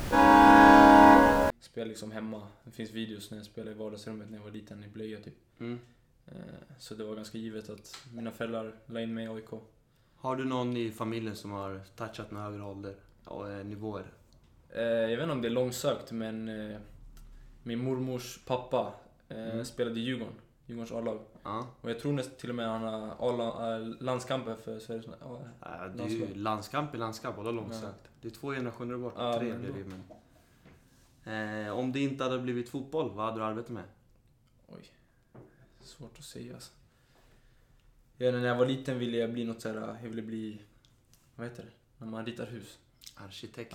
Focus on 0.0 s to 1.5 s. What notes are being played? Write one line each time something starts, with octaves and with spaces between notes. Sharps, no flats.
G#3 A#3 C#4 D#4 B4 C#5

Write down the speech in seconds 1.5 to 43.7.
Spelade liksom hemma. Det finns videos när jag spelade i vardagsrummet när jag var liten i blöja typ. Mm. Eh, Så det var ganska givet att mina föräldrar la in mig i AIK. Har du någon i familjen som har touchat med högre ålder och eh, nivåer? Eh, Jag vet inte om det är långsökt men min mormors pappa Mm. spelade i Djurgården. Djurgårdens A-lag. Ja. Och jag tror nästan till och med han har landskamper för Sveriges... Ja, det är ju landskamp i landskamp, och långsökt. Det är två generationer bort. Ja, Tre blir det men... Eh, om det inte hade blivit fotboll, vad hade du arbetat med? Oj. Svårt att säga alltså. Ja, när jag var liten ville jag bli något såhär, jag ville bli... Vad heter det? När man ritar hus. Arkitekt?